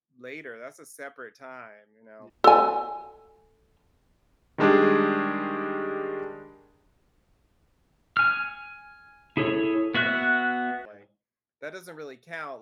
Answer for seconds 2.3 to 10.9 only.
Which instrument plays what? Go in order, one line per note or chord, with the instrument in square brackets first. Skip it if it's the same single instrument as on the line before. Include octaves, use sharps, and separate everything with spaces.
[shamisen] A4 G#5
[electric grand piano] D#3 G3 G#3 D4 G4 G#4
[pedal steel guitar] G#5 F6
E4 G#4 A4 C#5
B3 F#4 E5 F#6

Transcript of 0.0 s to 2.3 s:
later. That's a separate time, you know, Yeah.